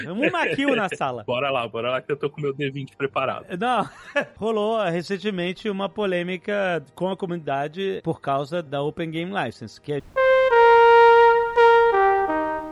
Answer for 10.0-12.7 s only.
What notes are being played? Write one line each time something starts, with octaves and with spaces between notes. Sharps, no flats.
C5
A#4
A#4
G4
D#4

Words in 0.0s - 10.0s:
Um maquil na sala. Bora lá, bora lá que eu tô com meu D20 preparado. Não, rolou recentemente uma polêmica com a comunidade por causa da Open Game License, que é